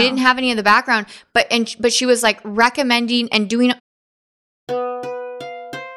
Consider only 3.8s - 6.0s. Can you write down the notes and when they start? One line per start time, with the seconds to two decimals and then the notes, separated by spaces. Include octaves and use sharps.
4.69 B3
5.03 B4
5.40 F5
5.73 C5